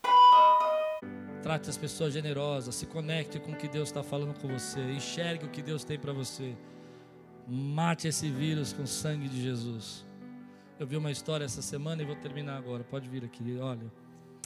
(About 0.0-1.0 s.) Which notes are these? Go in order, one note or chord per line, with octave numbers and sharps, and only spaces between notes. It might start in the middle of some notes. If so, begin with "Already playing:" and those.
B4 B5
D#5
D#5